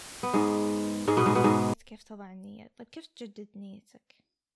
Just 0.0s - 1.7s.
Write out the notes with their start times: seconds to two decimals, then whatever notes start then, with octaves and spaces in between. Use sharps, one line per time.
0.23 B3
0.33 G#2 G#3
1.08 G#2 G#3
1.17 B2 B3
1.26 G#2 G#3
1.35 B2 B3
1.44 G#2 G#3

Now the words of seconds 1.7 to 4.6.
كيف تضع النية. طيب كيف تجدد نيتك؟